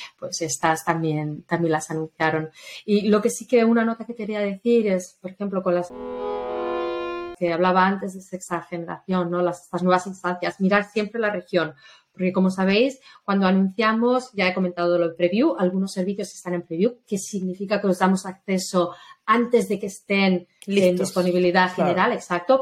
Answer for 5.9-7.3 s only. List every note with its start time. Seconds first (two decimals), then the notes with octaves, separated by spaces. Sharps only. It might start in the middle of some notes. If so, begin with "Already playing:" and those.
Already playing: B2 G#3 B3
6.14 G#4
6.47 F4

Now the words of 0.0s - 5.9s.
pues estas también, también las anunciaron. Y lo que sí que una nota que quería decir es, por ejemplo, con las